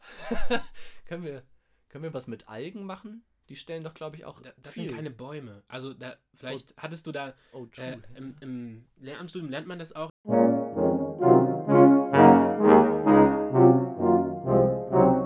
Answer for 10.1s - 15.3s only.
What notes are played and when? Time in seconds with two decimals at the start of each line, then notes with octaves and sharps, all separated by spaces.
10.27 A#2 G#3 C#4 F4
10.73 F2 D#3 G#3 C#4
11.20 C3 D#3 F#3 C#4 F4
11.66 C#3 G#3 C#4 F4
12.12 F#2 C#3 F#3 A#3 D#4
12.58 D#2 D#3 G#3
13.04 C#2 C#3 G#3 D#4
13.51 C3 F#3 C#4 F4
13.97 F#2 D#3 A#3 F4
14.43 C2 C3 F3 G#3 C4
14.89 C#2 C3 F#3 C4 D#4